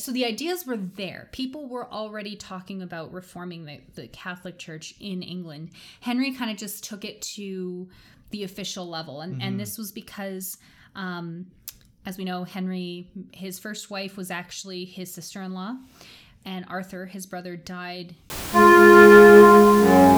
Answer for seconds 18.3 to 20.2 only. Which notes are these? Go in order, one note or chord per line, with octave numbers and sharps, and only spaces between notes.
G#3 F4
F#2